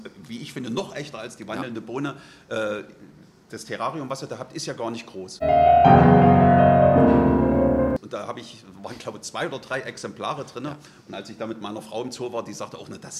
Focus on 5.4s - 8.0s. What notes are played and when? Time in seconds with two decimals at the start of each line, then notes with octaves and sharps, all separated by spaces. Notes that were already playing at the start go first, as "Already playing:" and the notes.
Already playing: D#2 C#3 D#5 E5
5.49 F5
5.66 F#5
5.85 F#1 E2 B2 F#3 G5
6.03 F5
6.22 F5
6.40 E5
6.58 D#5
6.77 D5
6.96 D2 C3 F3 A#3
7.42 C5
7.50 C#5
7.79 C5